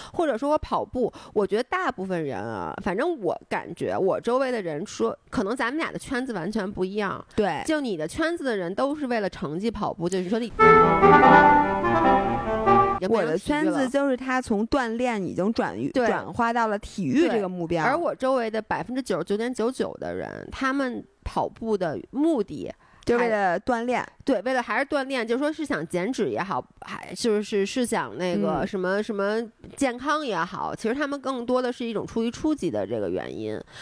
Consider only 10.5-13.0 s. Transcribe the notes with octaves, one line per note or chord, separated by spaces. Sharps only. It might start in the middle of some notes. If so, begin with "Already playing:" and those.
E2 A4
E3 G3
E2 G4
D4
E3 G3 C4
D4
A#2
G3
A#2 F4
E4
G3 C4
A#2
A3
A#2 G4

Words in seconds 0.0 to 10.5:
或者说我跑步，我觉得大部分人啊，反正我感觉我周围的人说，可能咱们俩的圈子完全不一样。对，就你的圈子的人都是为了成绩跑步，就是说。